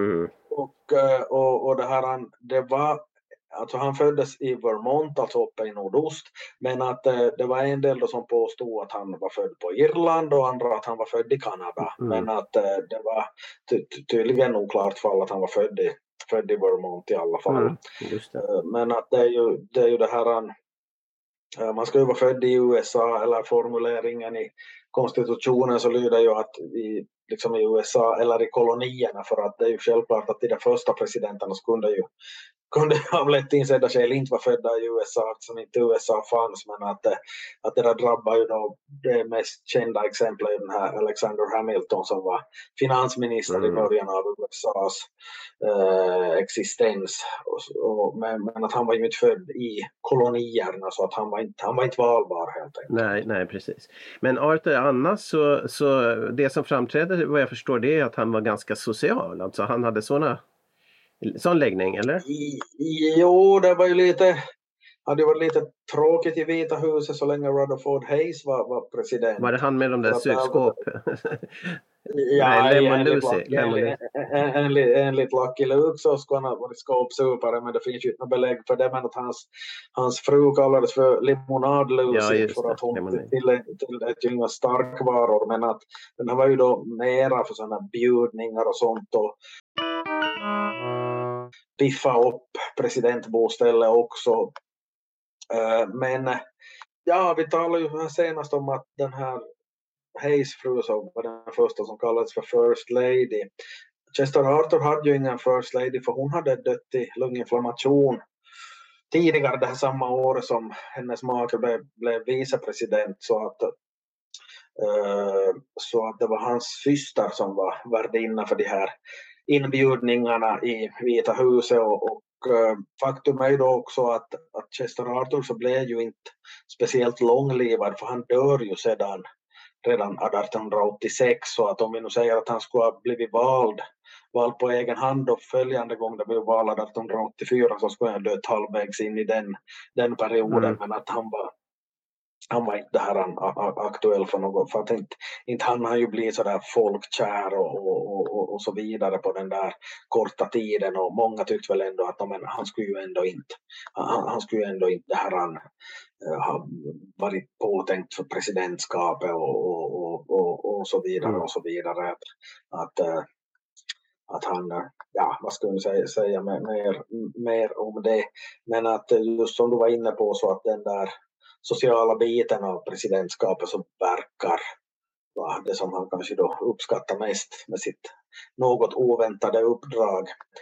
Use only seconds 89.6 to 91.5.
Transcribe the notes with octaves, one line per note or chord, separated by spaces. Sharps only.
E4 B4 D5
D#4 G4
A4 A#5 F#6
G#3 E4 C#5
B2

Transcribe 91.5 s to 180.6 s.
piffa upp presidentbostället också. Eh, men ja, vi talade ju här senast om att den här Hayes fru som var den första som kallades för First Lady. Chester Arthur hade ju ingen First Lady för hon hade dött i lunginflammation tidigare det här samma år som hennes make blev, blev vicepresident så att eh, så att det var hans syster som var värdinna för de här inbjudningarna i Vita huset och, och eh, faktum är ju då också att, att Chester Arthur så blev ju inte speciellt långlivad för han dör ju sedan redan 1886 så att om vi nu säger att han skulle ha blivit vald, vald på egen hand och följande gång det blev val 1884 så skulle han dött halvvägs in i den, den perioden Mm. men att han var han var inte där han, aktuell för något för att inte, inte han har ju blivit sådär folkkär och, och, och, och, så vidare på den där korta tiden och många tyckte väl ändå att men, han skulle ju ändå inte han, han skulle ju ändå inte här han eh, har varit påtänkt för presidentskapet och, och, och, och, så vidare Mm. och så vidare. Att, att, eh, att han, eh, ja vad ska jag säga, säga mer, mer, om det. Men att just som du var inne på så att den där sociala biten av presidentskapet som verkar vara det som han kanske då uppskattar mest med sitt något oväntade uppdrag.